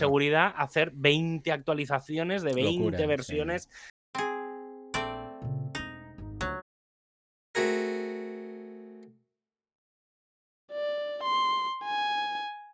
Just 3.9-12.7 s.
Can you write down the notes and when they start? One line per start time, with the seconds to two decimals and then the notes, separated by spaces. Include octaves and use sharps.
4.15 C4 G#4
4.94 A#1 A3 C4 D5
5.42 A#2 C#3
5.75 E1 C4 D#4
6.18 G#1 F2
6.41 D2 F#3 F4
7.55 A3 C4 F#4 G#4 A#4
10.72 D5
11.23 C6
11.84 G#5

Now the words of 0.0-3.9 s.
seguridad, hacer 20 actualizaciones de 20 versiones